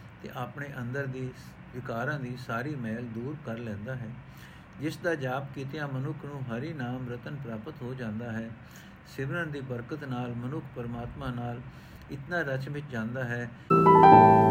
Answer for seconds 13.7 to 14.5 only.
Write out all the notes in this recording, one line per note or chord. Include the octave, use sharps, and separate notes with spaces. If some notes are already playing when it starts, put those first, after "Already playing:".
Already playing: A1 G3 E6
G3 B5
A5
G5
A2 A5